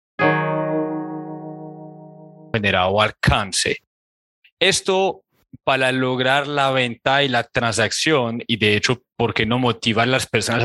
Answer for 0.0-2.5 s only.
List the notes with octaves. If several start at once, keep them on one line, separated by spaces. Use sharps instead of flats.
D#3 F#3 G#4